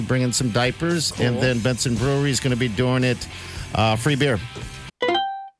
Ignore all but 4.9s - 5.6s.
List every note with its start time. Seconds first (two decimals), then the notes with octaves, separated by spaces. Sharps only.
5.02 B4
5.08 F4
5.14 G5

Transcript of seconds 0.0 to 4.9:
bring in some diapers, and then Benson Brewery is going to be doing it uh, free beer.